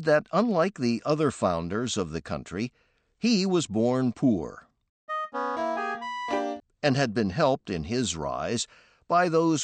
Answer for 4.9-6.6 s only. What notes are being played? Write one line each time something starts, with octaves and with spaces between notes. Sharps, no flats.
D#5
B3 C#4
A#3 E4
G4 G#4 G#5
B5
A#3 D4 G4